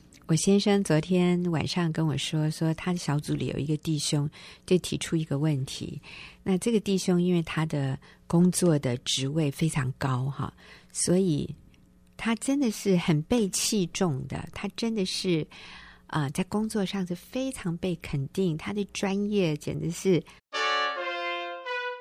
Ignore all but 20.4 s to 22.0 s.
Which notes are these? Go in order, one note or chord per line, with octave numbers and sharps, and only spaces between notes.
C#4 F#4 A4 C#5 D5
F4 C5
B4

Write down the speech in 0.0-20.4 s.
我先生昨天晚上跟我说，说他的小组里有一个弟兄就提出一个问题，那这个弟兄因为他的工作的职位非常高哈，所以。他真的是很被器重的，他真的是啊、呃，在工作上是非常被肯定，他的专业简直是